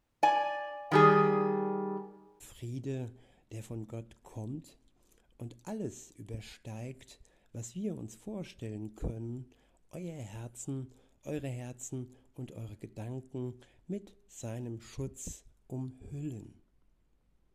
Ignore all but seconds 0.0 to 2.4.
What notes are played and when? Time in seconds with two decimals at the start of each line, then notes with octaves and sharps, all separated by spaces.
0.23 D5 G#5
0.91 D#3 G3 G#4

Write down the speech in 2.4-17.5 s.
Friede, der von Gott kommt und alles übersteigt, was wir uns vorstellen können, euer Herzen eure Herzen und eure Gedanken mit seinem Schutz umhüllen.